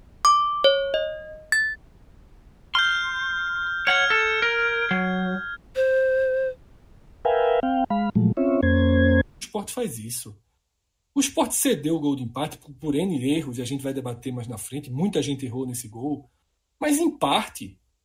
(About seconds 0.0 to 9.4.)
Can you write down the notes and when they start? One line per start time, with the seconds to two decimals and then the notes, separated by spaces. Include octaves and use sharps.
0.25 D6
0.64 C#5
0.94 D#5
1.52 A6
2.75 C6 F6 G6
3.87 C#5 F#5 F6 G#6
4.10 A4
4.42 A#4
4.91 F#3
5.76 C5
7.25 A#4 B4 E5 F5 G5 G#5
7.63 C4 F5 G5
7.90 G#3 F5 B5
8.15 A#2 F3 F#3 G#3 A3
8.37 C4 C#4 F4 C#5 E5
8.63 F2 A#3 C#4 C5 G#6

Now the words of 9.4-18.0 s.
esporte faz isso. O esporte cedeu o gol de empate por, por N erros, e a gente vai debater mais na frente. Muita gente errou nesse gol. Mas em parte,